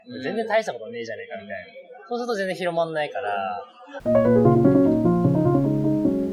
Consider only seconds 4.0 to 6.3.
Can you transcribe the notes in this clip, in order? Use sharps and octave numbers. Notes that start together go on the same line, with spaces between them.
A#2 D#5
C#5
A#2 B4
G#4
C#3 F4
F4
F#3 C#4
C#4
A#2 D#4
F3 F4
C#3 C#4
D#4
C#3 F4
C#4
G#3 D#4
G#3 D#4
F#3 C#4